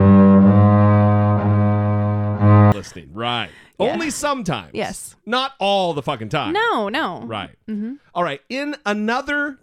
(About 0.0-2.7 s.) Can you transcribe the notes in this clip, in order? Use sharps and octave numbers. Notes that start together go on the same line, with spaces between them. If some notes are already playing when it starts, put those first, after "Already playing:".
Already playing: G2
G#2
G#2
G#2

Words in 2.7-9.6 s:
listening, right? Yeah. Only sometimes. Yes. Not all the fucking time. No, no. Right. All right. In another